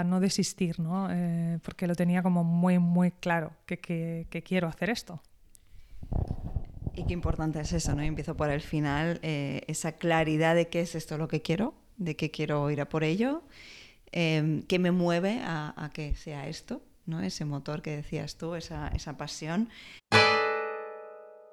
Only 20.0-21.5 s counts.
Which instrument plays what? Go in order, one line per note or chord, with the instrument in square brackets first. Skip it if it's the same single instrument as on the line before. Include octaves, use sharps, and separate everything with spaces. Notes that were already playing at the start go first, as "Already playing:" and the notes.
[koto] G#4 A4 B4 D5 D#5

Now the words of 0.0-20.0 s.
no desistir, ¿no? Eh, porque lo tenía como muy, muy claro que, que, quiero hacer esto. Y qué importante es eso, ¿no? empiezo por el final, eh, esa claridad de qué es esto lo que quiero, de qué quiero ir a por ello, qué me mueve a, a que sea esto ¿no? ese motor que decías tú, esa, esa pasión,